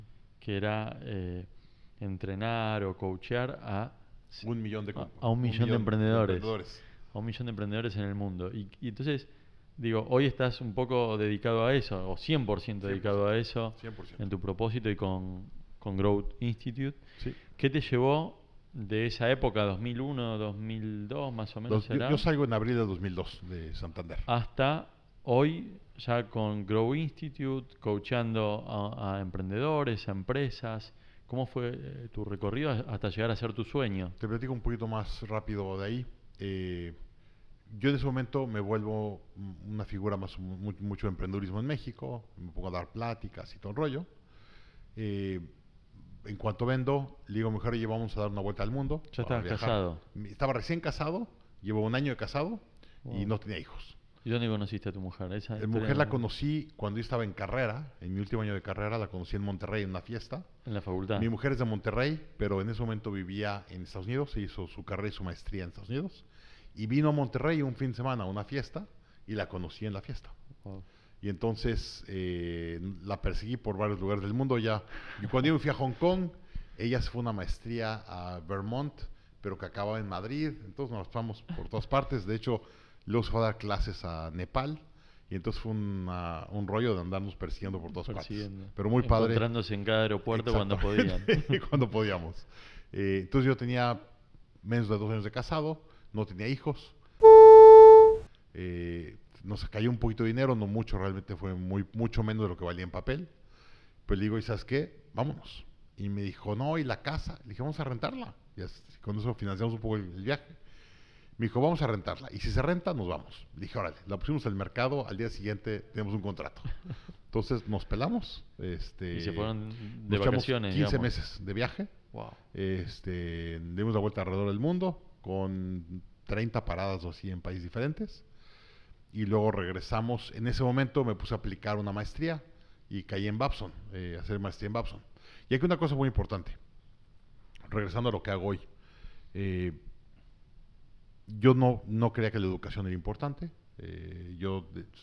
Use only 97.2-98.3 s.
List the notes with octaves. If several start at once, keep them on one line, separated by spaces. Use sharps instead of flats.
A4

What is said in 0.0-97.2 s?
que era eh, entrenar o coachear a, Un millón de, a, un millón de emprendedores, emprendedores. a un millón de emprendedores en el mundo. Y, y entonces, digo, hoy estás un poco dedicado a eso, o 100% dedicado a eso, 100%. en tu propósito y con, con Growth Institute. Sí. ¿Qué te llevó de esa época, 2001, 2002 más o menos yo, yo salgo en abril de 2002 de Santander. hasta hoy ya con Grow Institute, coachando a, a emprendedores, a empresas? ¿Cómo fue eh, tu recorrido hasta llegar a ser tu sueño? Te platico un poquito más rápido de ahí. Eh, yo en ese momento me vuelvo una figura más mu- mucho de emprendedurismo en México, me pongo a dar pláticas y todo el rollo. Eh, en cuanto vendo, le digo a mi mujer, oye, vamos a dar una vuelta al mundo. Ya viajar". casado. Estaba recién casado, llevo un año de casado y no tenía hijos. ¿Y dónde conociste a tu mujer? Esa Mi historia mujer la no- conocí cuando yo estaba en carrera, en mi último año de carrera, la conocí en Monterrey en una fiesta. En la facultad. Mi mujer es de Monterrey, pero en ese momento vivía en Estados Unidos, se hizo su carrera y su maestría en Estados Unidos. Y vino a Monterrey un fin de semana a una fiesta y la conocí en la fiesta. Wow. Y entonces eh, la perseguí por varios lugares del mundo ya. Y cuando yo me fui a Hong Kong, ella se fue a una maestría a Vermont, pero que acababa en Madrid. Entonces nos vamos por todas partes. De hecho, luego se fue a dar clases a Nepal. Y entonces fue una- un rollo de andarnos persiguiendo por todas Persiguiendo. partes. Pero muy padre. Encontrándose en cada aeropuerto cuando podían. Cuando podíamos. Eh, entonces yo tenía menos de dos años de casado, no tenía hijos,